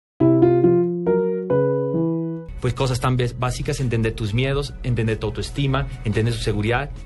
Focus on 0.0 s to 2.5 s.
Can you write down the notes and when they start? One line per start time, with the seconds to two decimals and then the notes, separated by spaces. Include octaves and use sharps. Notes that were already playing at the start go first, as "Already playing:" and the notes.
0.20 C3 E4
0.42 F4
0.63 F3 F4
1.06 F#3 A#4
1.50 C#3 B4
1.94 E3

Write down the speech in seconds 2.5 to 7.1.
Pues cosas tan básicas, entender tus miedos, entender tu autoestima, entender tu seguridad.